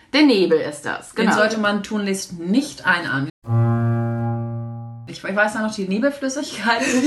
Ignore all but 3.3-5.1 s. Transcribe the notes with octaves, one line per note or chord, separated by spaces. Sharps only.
A#2